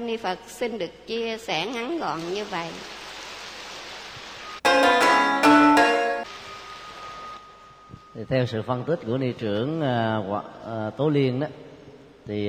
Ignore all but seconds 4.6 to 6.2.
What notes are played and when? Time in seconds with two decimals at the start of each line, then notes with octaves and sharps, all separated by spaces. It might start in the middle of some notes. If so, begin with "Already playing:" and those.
4.65 C#4 F4 C5
4.83 B3 F4
5.01 E3 G#3 B3 C#4
5.43 D4 A4 C#5 E5
5.77 A#3 F4 C#5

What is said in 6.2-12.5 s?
Thì theo sự phân tích của ni trưởng uh, tố liên đó thì